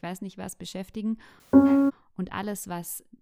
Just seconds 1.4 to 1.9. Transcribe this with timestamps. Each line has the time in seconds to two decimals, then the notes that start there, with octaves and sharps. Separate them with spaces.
1.53 C#4